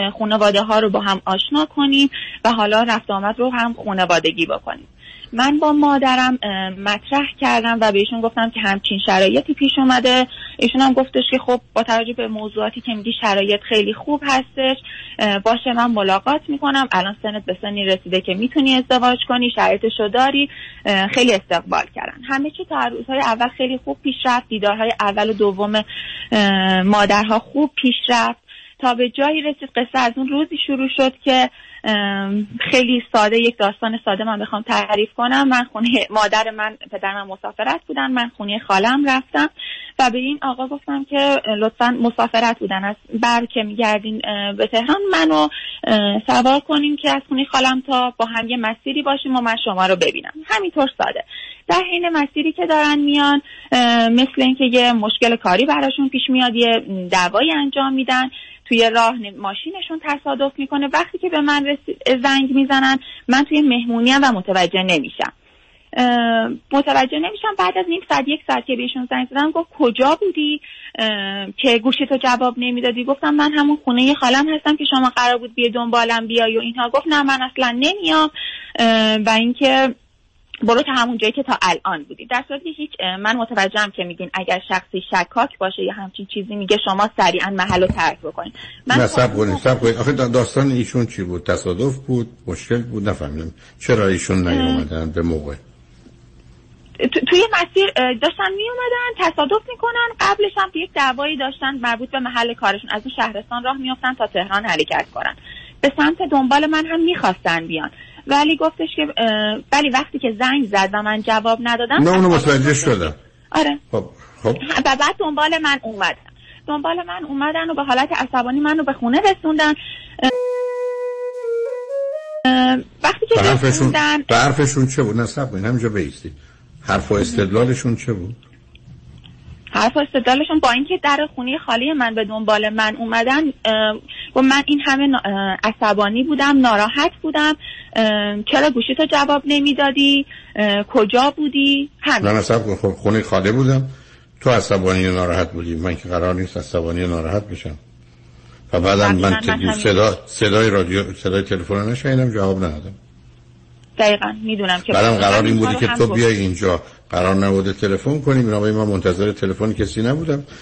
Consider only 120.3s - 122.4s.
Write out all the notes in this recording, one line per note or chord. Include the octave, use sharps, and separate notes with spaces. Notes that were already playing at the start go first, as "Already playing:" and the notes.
Already playing: B4
B4
A#4
C#5
B4
C#5
D#5